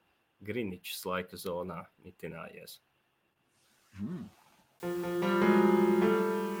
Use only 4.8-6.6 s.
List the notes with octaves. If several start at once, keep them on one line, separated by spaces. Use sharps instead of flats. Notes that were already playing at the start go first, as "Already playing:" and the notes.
F3
F3
F3 G3
F#3 G#3
G3 A3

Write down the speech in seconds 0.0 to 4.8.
Griničs laika zonā mitinājies. Mm.